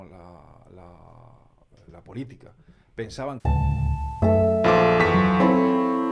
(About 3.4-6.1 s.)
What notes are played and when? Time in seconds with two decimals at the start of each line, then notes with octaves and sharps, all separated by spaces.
3.45 D1 C#2 A5
4.22 F#2 A3 A4 E5
4.64 A#1 F4 A4 C5 D6
4.99 E2 C#6 B6
5.14 F#3
5.40 C4 E4 A4 C#5